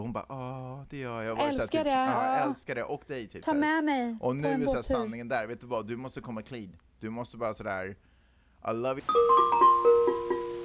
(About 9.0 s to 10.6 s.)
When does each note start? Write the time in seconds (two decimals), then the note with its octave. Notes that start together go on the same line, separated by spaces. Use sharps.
9.09 D#6
9.15 A#4 D6
9.29 C6
9.37 F4 D6
9.52 A#5
9.61 F4 C6
9.85 A#4
10.07 F4
10.30 F4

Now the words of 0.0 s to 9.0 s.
hon bara, ja det gör jag. Älskar typ, det, Ja, ja. älskar det. Och dig typ. Ta med mig Och nu är så här båttur. sanningen där, vet du vad? Du måste komma clean. Du måste bara sådär, I love